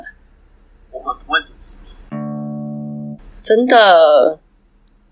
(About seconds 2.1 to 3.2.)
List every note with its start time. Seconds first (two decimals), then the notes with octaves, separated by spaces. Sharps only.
2.12 D2